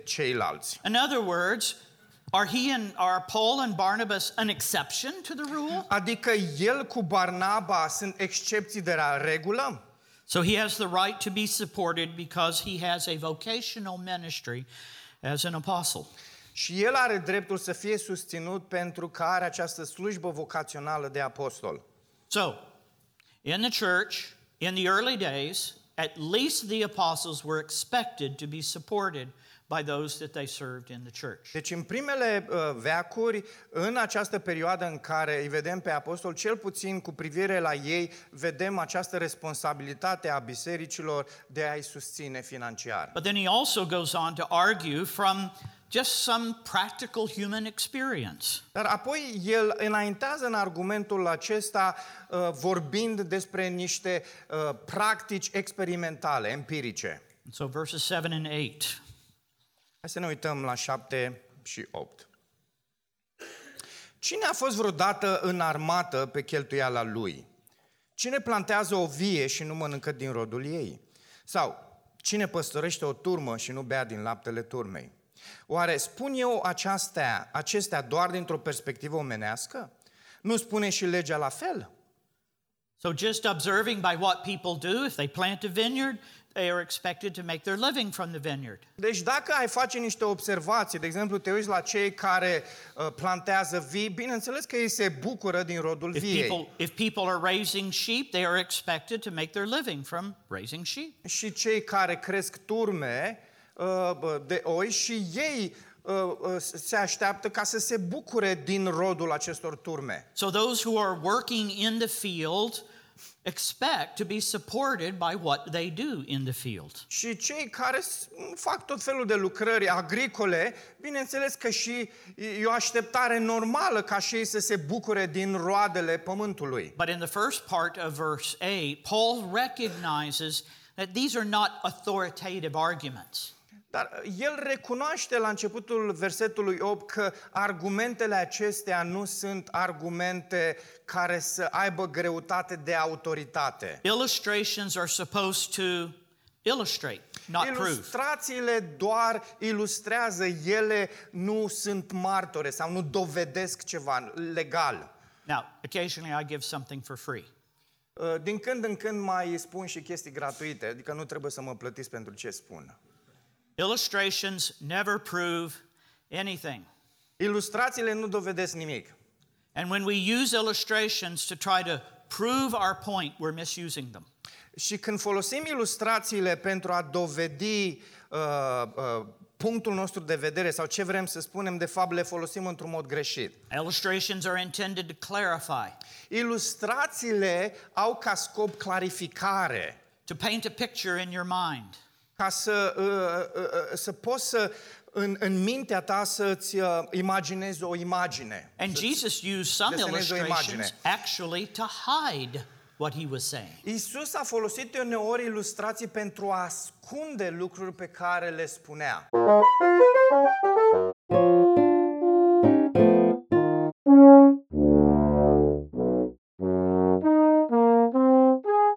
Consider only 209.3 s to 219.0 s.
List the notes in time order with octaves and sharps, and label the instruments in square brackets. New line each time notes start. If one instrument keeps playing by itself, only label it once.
[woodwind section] A#2
G#3
B5
F4
B4
C5
C#4
G5
G4
A4
F#2
[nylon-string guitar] F3 C#5 [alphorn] F4
[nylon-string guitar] D4
[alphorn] F4
[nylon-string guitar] C#4 D#4 G4
[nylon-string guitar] F3 A3 [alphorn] B3
[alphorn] D#3 [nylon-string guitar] F4
[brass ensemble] C#4
D2
B1
[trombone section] F#2
D#4
A#3
C4
G#4